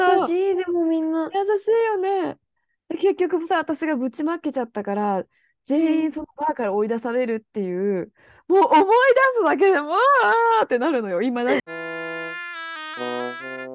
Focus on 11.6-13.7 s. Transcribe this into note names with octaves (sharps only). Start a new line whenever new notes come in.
E3 F4
E4
D#4
E4
B2 D#4
E4
C3 F4
F4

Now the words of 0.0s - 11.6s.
しい、でもみんな。優しいよね。で結局さ、私がぶちまけちゃったから、全員そのバーから追い出されるっていう、もう思い出すだけでもうあーってなるのよ、いまだに。